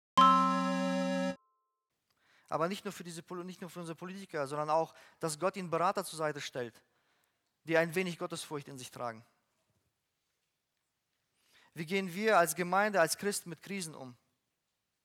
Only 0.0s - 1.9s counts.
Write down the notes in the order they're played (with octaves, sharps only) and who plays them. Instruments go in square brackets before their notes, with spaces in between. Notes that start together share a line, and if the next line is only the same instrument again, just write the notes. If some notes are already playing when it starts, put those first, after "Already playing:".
[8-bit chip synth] F#3 C4 C#5 [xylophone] C6 E6